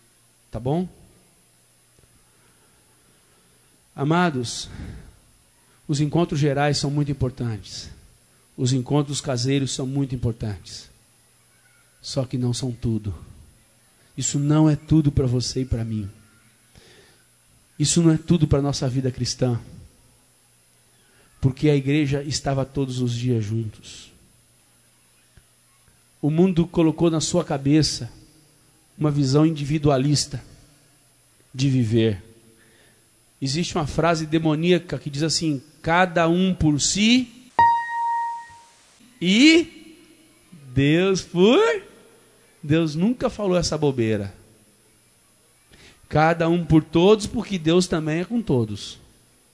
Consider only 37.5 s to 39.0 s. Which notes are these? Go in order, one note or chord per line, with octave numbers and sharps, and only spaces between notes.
A#5